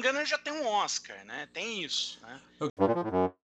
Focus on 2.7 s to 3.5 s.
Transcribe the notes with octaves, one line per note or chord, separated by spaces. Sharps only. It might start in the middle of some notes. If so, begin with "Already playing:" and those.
G2
A#2
F3
A2
F#2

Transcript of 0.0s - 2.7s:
engano, ele já tem um Oscar, né? Tem isso, né? Eu